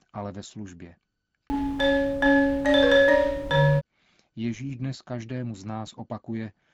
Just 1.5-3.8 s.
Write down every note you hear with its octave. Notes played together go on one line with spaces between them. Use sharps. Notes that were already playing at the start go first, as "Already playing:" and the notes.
Already playing: C#4
C#4 C#5
C#4 C#5
C#4 D5
C#5
B4
C#5
D4 D5
D3 C#5